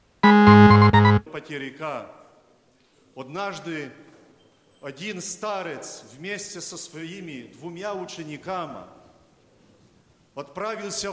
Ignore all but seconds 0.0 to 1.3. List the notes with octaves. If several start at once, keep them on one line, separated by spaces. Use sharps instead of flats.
G#3 B5
G#2 C6
G#2 C6
C6
G#2 A#5
B5